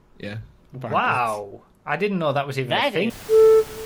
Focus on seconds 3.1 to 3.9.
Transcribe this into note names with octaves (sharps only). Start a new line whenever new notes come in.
A4